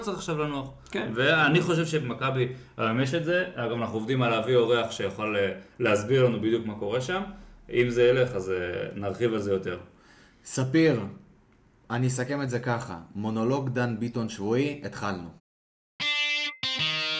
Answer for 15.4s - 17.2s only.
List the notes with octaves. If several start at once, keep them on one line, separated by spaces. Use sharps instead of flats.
D4
C4
D#3